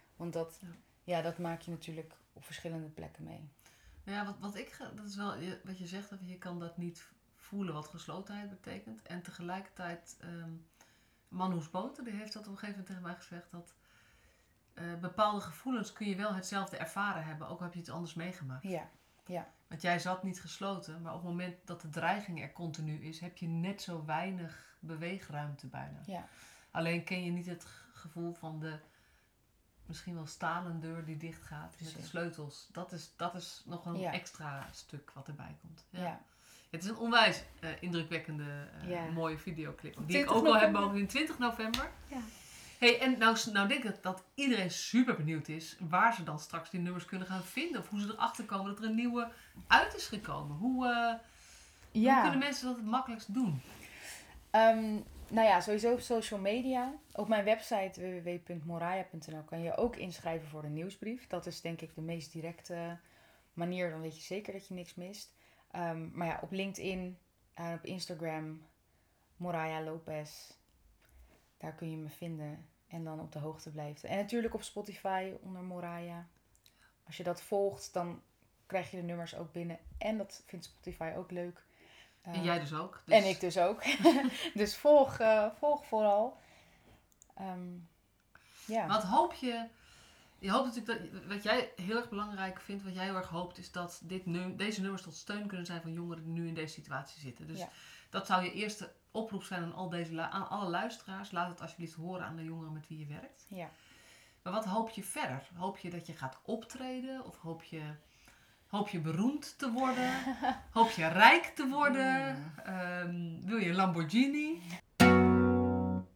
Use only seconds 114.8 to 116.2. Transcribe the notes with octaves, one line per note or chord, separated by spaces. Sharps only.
F#2 B3 F#4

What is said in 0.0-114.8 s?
Want dat, ja. ja. dat maak je natuurlijk op verschillende plekken mee. Ja, wat, wat ik, dat is wel wat je zegt, dat je kan dat niet voelen wat geslotenheid betekent. En tegelijkertijd, um, Manhoes Boter, die heeft dat op een gegeven moment tegen mij gezegd, dat uh, bepaalde gevoelens kun je wel hetzelfde ervaren hebben, ook al heb je het anders meegemaakt. Ja, ja. Want jij zat niet gesloten, maar op het moment dat de dreiging er continu is, heb je net zo weinig beweegruimte bijna. Ja. Alleen ken je niet het gevoel van de misschien wel stalen deur die dicht gaat met de sleutels. Dat is, dat is nog een extra stuk wat erbij komt. Ja. ja. Het is een onwijs uh, indrukwekkende, uh, mooie videoclip. Die ik ook wel heb mogen in 20 november. Ja hey, en nou, nou denk ik dat iedereen super benieuwd is waar ze dan straks die nummers kunnen gaan vinden. Of hoe ze erachter komen dat er een nieuwe uit is gekomen. Hoe, uh, hoe kunnen mensen dat het makkelijkst doen? Um, nou ja, sowieso op social media. Op mijn website www.moraya.nl kan je ook inschrijven voor de nieuwsbrief. Dat is denk ik de meest directe manier. Dan weet je zeker dat je niks mist. Um, maar ja, op LinkedIn en op Instagram, Moraya Lopez. Daar kun je me vinden en dan op de hoogte blijven. En natuurlijk op Spotify onder Moraya. Als je dat volgt, dan krijg je de nummers ook binnen. En dat vindt Spotify ook leuk. en jij dus ook. Dus... En ik dus ook. dus volg, uh, volg vooral. Um, ja. Wat hoop je... Je hoopt natuurlijk dat... Wat jij heel erg belangrijk vindt, wat jij heel erg hoopt... is dat dit nu, deze nummers tot steun kunnen zijn van jongeren die nu in deze situatie zitten. Dus ja. dat zou je eerste oproep zijn aan, al deze, aan alle luisteraars. Laat het alsjeblieft horen aan de jongeren met wie je werkt. Ja. Maar wat hoop je verder? Hoop je dat je gaat optreden? Of hoop je, hoop je beroemd te worden? hoop je rijk te worden? Um, wil je Lamborghini?